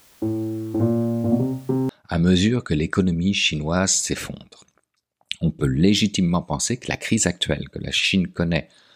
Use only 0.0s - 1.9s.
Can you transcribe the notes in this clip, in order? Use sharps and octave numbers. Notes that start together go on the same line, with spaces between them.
A2
A2
A#2
A#2
B2
C3
C3